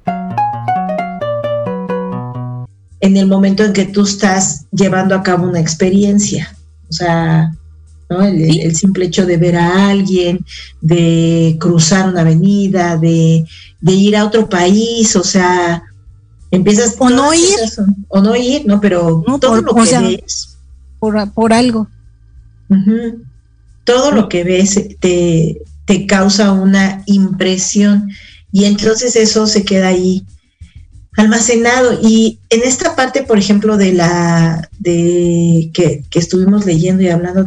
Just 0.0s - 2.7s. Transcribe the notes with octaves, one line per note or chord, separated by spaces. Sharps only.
F#3 F5
A#2
G#5
A#2
F#5
F#3
D#5
F#3 F5
A#2 D5
A#2 D5
F#3 B4
F#3 B4
B2
B2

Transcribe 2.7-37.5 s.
en el momento en que tú estás llevando a cabo una experiencia. O sea, ¿no? el, el- Sí. el simple hecho de ver a alguien, de cruzar una avenida, de, de ir a otro país, o sea, empiezas... O no ir. O no ir, ¿no? Pero No, todo por- lo o que sea, ves, por, por algo. todo lo que ves te, te causa una impresión y entonces eso se queda ahí almacenado. Y en esta parte, por ejemplo, de la de que, que estuvimos leyendo y hablando